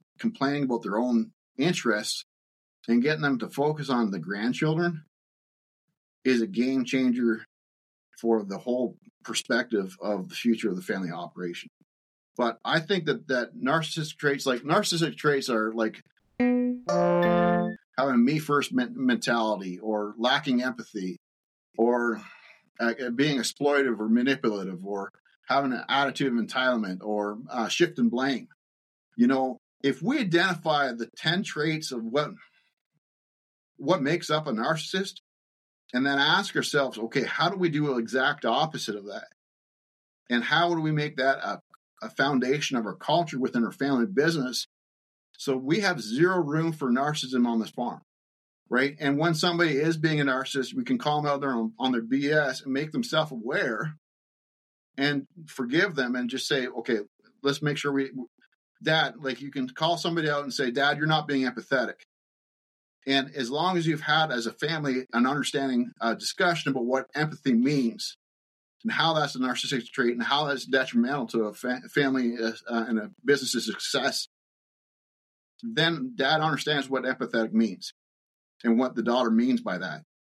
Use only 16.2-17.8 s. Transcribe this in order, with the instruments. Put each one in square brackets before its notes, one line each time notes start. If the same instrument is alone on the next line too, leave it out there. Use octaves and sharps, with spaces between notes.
[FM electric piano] B3
[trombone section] F3 [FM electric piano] D5 F5
[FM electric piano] A3 A6